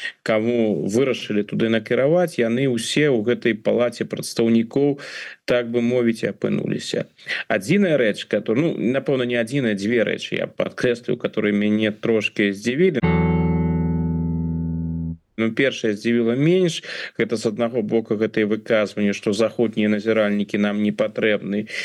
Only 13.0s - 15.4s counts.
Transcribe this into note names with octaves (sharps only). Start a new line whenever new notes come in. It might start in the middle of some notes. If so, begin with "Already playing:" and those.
E2 F#3 A4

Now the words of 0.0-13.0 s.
кому выраш вырашылі туды накіраваць яны ўсе ў гэтай палаце прадстаўнікоў так бы мовіць апынуліся. Адзіная рэч которую ну, напэўна не адзіная дзве рэчы я подкрэслю которые мяне трошки здзівілі.